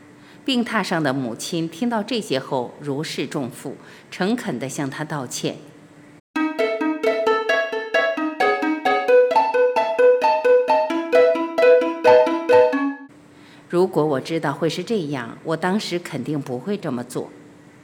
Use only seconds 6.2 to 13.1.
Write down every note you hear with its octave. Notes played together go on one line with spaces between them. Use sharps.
D#4
A4 E5
D#4
A4 E5
A4
C#5 E5
A4
C#5 E5
D#4
G#4 C#5 F#5
D#4
G#4 C#5 F#5
B4
E5
A5
B4
E5 A5
B4
D#5 A5
B4
D#5 A5
E4
B4 E5
E4
B4 E5
E4
B4 D#5 A5
E4
B4 D#5 A5
C#4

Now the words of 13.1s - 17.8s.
如果我知道会是这样，我当时肯定不会这么做。